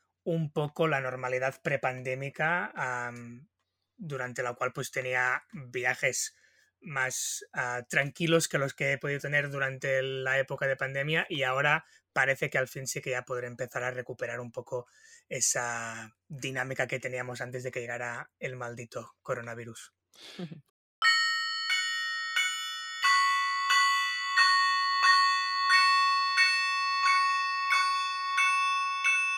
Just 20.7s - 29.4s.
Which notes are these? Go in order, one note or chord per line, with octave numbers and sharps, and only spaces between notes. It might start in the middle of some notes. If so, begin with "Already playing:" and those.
E6 A#6 C#7 F#7
F#6 C#7 F#7
F#6 C#7 F#7
C#6 F#6 B6 F#7
C#6 F#6 B6 F#7
C#6 F#6 A#6
C#6 F#6 A#6
F#6 A#6 C#7 E7
F#6 A#6 C#7 E7
C#6 F#6 C#7
C#6 F#6 C#7
F#6 C#7 E7
F#6 C#7 E7